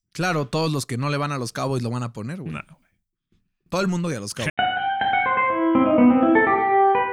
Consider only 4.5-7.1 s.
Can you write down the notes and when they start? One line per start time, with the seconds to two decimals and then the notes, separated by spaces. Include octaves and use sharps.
4.59 F#5
4.77 G5
5.01 G5
5.13 F#5
5.26 C5
5.37 C5
5.50 E4
5.75 C4
5.86 D#4
5.98 B3
6.10 C4
6.22 E4
6.35 A4
6.47 G4
6.58 G4
6.95 B4